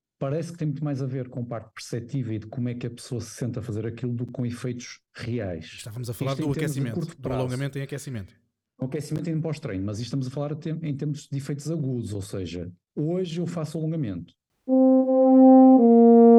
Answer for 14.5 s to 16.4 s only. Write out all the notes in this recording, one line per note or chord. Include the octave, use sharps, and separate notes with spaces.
C4
C4
A#3